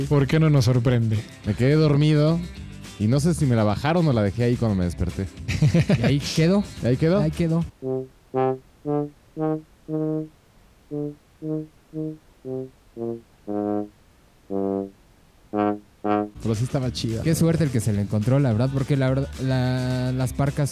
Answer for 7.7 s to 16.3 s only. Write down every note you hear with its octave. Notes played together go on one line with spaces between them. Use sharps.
C3
C3
D3
D#3
D#3
D3
D#3
D#3
C3
A#2
G#2
G2
G#2
G#2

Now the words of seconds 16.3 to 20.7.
Pero sí estaba chida. Qué suerte el que se le encontró, la verdad, porque la verdad, la- las parcas